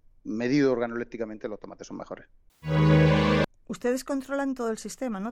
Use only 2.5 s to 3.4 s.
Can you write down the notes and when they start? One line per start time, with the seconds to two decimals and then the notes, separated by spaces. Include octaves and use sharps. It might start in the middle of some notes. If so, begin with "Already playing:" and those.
2.61 D#2 D#3 G#3 B4 C#5
2.96 C5 D5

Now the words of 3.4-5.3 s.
Ustedes controlan todo el sistema, ¿no?